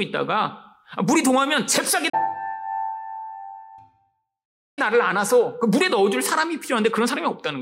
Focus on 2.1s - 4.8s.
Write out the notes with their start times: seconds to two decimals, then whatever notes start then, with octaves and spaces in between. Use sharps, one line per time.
2.13 G5 A5